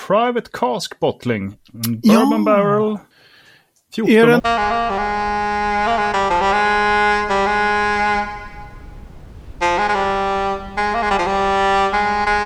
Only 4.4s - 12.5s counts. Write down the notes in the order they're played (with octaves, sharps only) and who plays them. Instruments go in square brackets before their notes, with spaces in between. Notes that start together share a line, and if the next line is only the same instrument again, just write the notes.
[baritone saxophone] A#3
G#3
A#3
G3
G#3
A#3
G#3
G3
F3
G3
G#3
G3
G#3
F3
G#3
G#3
G3
G#3
A#3
G#3
G3
F3
G3
G#3
G#3